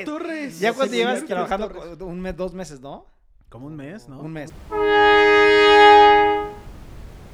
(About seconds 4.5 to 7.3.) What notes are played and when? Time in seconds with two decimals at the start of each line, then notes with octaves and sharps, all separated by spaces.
4.73 D#4 G#4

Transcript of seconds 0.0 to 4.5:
Torres. Ya cuando Sí, llevas trabajando un mes, dos meses, ¿no? Como un mes, ¿no? Un mes.